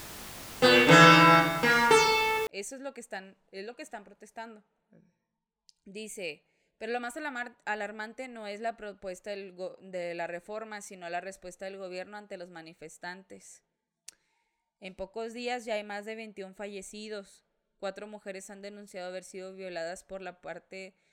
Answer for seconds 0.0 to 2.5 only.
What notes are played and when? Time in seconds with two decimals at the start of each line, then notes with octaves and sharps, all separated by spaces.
0.62 A#2 B3
0.87 D3 E3 D#4
1.63 A#3
1.91 A4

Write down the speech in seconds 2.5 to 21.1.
Eso es lo que están, es lo que están protestando. Dice, pero lo más alarmante no es la propuesta de la reforma, sino la respuesta del gobierno ante los manifestantes. En pocos días ya hay más de 21 fallecidos. Cuatro mujeres han denunciado haber sido violadas por, la parte,